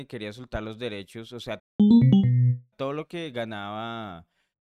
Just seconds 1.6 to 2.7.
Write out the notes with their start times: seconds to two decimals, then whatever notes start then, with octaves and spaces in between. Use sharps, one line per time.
1.80 G#3
1.91 A#3
2.02 C3
2.13 G3
2.24 B2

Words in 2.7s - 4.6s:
todo lo que ganaba